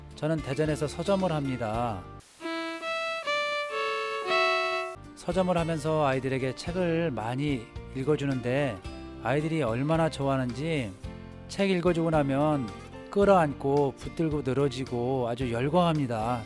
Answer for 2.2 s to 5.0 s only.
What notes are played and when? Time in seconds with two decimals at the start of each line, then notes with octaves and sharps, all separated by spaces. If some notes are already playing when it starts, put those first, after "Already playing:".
2.42 E4
2.83 E5
3.25 D5
3.71 A4 C#5
4.25 F#4 E5